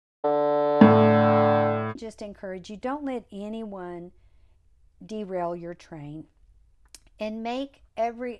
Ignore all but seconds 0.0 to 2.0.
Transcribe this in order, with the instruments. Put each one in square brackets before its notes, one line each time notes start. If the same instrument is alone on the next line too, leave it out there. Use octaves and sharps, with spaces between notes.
[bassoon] D3
[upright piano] A2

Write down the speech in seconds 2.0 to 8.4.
just encourage you don't let anyone derail your train and make every